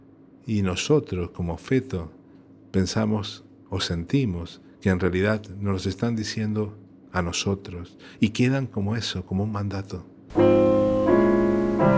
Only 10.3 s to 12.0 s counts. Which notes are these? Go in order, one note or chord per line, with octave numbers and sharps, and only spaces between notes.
G#2 F3 C4
A#2 G#3 C#4 E4
C3 G3 C4 E4